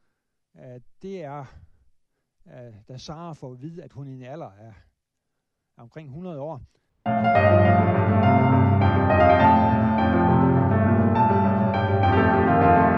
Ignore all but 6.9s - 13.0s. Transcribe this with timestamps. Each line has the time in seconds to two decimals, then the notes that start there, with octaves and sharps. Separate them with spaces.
7.06 A2 F5
7.20 A2 F5
7.35 G2 D#5
7.50 F3
7.64 A2 F5
7.79 A3
7.94 G2
8.08 A3
8.22 C3 F5
8.38 C3
8.52 G2
8.67 G3
8.81 F2 G5
8.95 G3
9.10 F2 D#5
9.20 F5
9.25 G3 G5
9.39 A2 A5
9.54 A2
9.69 A2
9.83 A2
9.98 F2 G5
10.13 F3
10.27 C3
10.42 G3
10.56 G2
10.71 A3
10.86 A#2
11.01 A3
11.15 G2 A5
11.30 G3
11.44 A2
11.59 A2
11.73 G2 G5
11.88 G3
12.03 F2 G5
12.12 G4
12.17 A3 A4
12.32 F2 G4
12.47 D#3 F4
12.61 F2 F4
12.76 A3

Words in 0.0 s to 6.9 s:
øh, det er, da Sara får at vide, at hun i en alder af, af omkring 100 år,